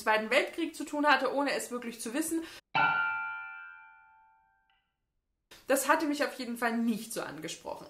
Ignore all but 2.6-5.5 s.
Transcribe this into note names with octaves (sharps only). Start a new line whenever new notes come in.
G5 A5 B5 F6 F#6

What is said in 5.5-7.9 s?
Das hatte mich auf jeden Fall nicht so angesprochen.